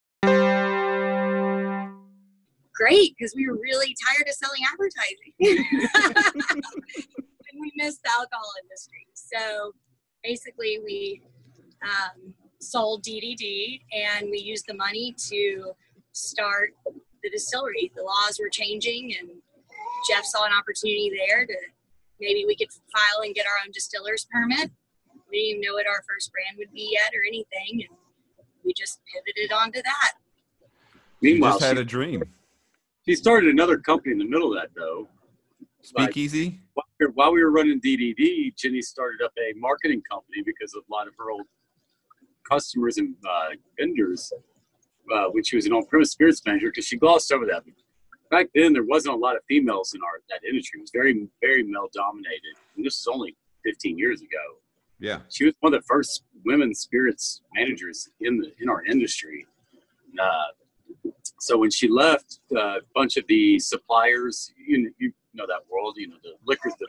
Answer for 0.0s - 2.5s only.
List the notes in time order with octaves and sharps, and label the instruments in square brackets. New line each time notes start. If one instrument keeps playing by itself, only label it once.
[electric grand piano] G3 C5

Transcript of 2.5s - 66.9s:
great because we were really tired of selling advertising and we missed the alcohol industry. So basically, we um, sold DDD and we used the money to start the distillery. The laws were changing, and Jeff saw an opportunity there to maybe we could file and get our own distiller's permit. We didn't even know what our first brand would be yet or anything, and we just pivoted onto that. Meanwhile, you just had she, a dream. She started another company in the middle of that, though. Speakeasy. Like, while we were running DDD, Jenny started up a marketing company because of a lot of her old customers and uh, vendors uh, when she was an on-premise spirits manager because she glossed over that. Back then, there wasn't a lot of females in our that industry. It was very, very male-dominated, and this is only 15 years ago. Yeah, she was one of the first women spirits managers in the in our industry. Uh, so when she left, uh, a bunch of the suppliers, you, you know that world, you know the liquors, the